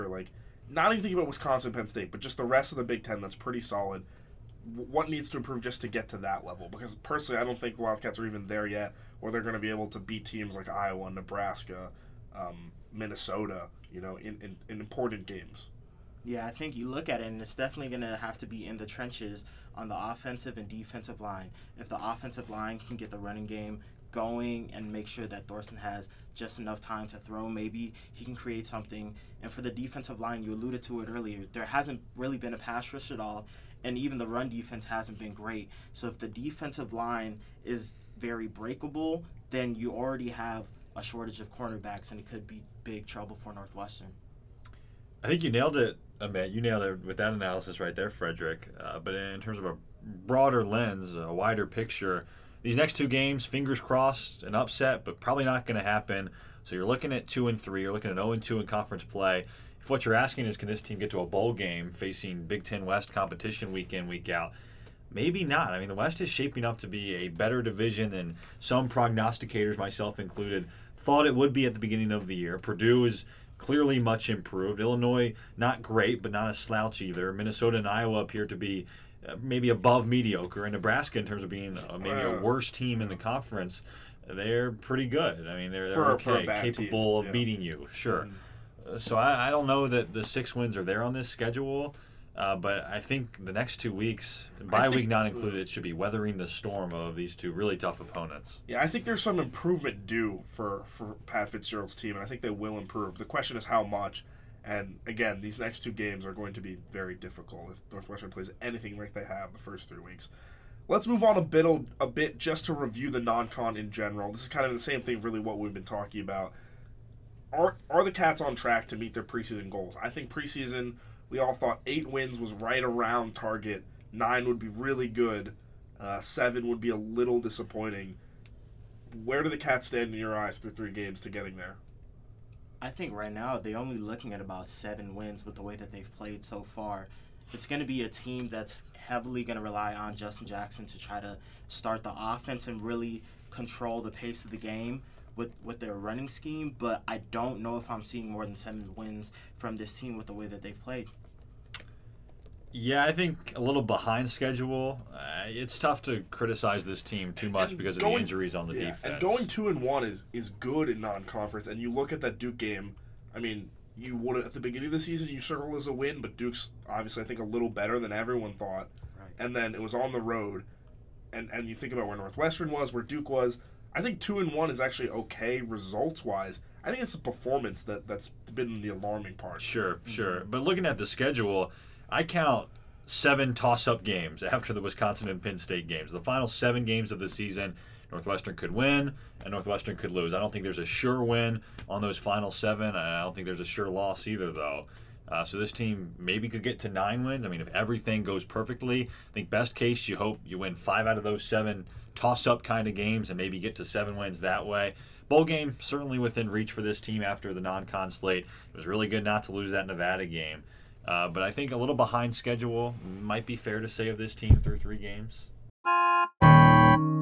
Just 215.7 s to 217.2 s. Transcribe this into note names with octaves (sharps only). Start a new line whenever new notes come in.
F4 G#5 F6
D#1 D#3 C#4 C#5 G5 B5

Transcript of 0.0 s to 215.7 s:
Or, like, not even thinking about Wisconsin, Penn State, but just the rest of the Big Ten that's pretty solid what needs to improve just to get to that level? Because personally, I don't think the Wildcats are even there yet, where they're going to be able to beat teams like Iowa, Nebraska, um, Minnesota, you know, in, in, in, important games. Yeah, I think you look at it, and it's definitely going to have to be in the trenches on the offensive and defensive line. If the offensive line can get the running game going and make sure that Thorson has just enough time to throw. Maybe he can create something. And for the defensive line, you alluded to it earlier, there hasn't really been a pass rush at all and even the run defense hasn't been great. So if the defensive line is very breakable, then you already have a shortage of cornerbacks, and it could be big trouble for Northwestern. I think you nailed it, Amit. You nailed it with that analysis right there, Frederick. Uh, but in terms of a broader lens, a wider picture, these next two games, fingers crossed, an upset, but probably not going to happen. So you're looking at two and three. You're looking at zero and two in conference play if what you're asking is, can this team get to a bowl game facing Big Ten West competition week in, week out? Maybe not. I mean, the West is shaping up to be a better division than some prognosticators, myself included, thought it would be at the beginning of the year. Purdue is clearly much improved. Illinois, not great, but not a slouch either. Minnesota and Iowa appear to be maybe above mediocre. And Nebraska, in terms of being uh, maybe a worse team in the conference, they're pretty good. I mean, they're, they're for, okay, for capable team. of yeah. beating you, sure. Mm-hmm so I, I, don't know that the six wins are there on this schedule. Uh, but I think the next two weeks, bye think, week not included, it should be weathering the storm of these two really tough opponents. Yeah, I think there's some improvement due for, for Pat Fitzgerald's team, and I think they will improve. The question is how much. And again, these next two games are going to be very difficult if Northwestern plays anything like they have the first three weeks. Let's move on a bit a bit just to review the non-con in general. This is kind of the same thing, really, what we've been talking about are are the Cats on track to meet their preseason goals? I think preseason we all thought eight wins was right around target. Nine would be really good. Uh, seven would be a little disappointing. Where do the Cats stand in your eyes through three games to getting there? I think right now they're only looking at about seven wins with the way that they've played so far. It's going to be a team that's heavily going to rely on Justin Jackson to try to start the offense and really control the pace of the game with with their running scheme, but I don't know if I'm seeing more than seven wins from this team with the way that they've played. Yeah, I think a little behind schedule. Uh, it's tough to criticize this team too much because of the injuries on the yeah, defense. And going two and one is is good in non-conference. And you look at that Duke game. I mean, you would at the beginning of the season you circle as a win, but Duke's obviously I think a little better than everyone thought. Right. And then it was on the road, and and you think about where Northwestern was, where Duke was. I think two and one is actually okay results wise. I think it's the performance that that's been the alarming part. Sure, mm-hmm. sure. But looking at the schedule, I count seven toss-up games after the Wisconsin and Penn State games. The final seven games of the season, Northwestern could win and Northwestern could lose. I don't think there's a sure win on those final seven. I don't think there's a sure loss either, though. Uh, so this team maybe could get to nine wins. I mean, if everything goes perfectly, I think best case you hope you win five out of those seven toss-up kind of games and maybe get to seven wins that way. Bowl game certainly within reach for this team after the non-con slate. It was really good not to lose that Nevada game, uh, but I think a little behind schedule might be fair to say of this team through three games.